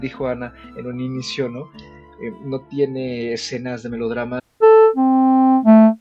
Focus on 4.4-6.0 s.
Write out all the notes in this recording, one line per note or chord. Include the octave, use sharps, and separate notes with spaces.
A4
C4
A3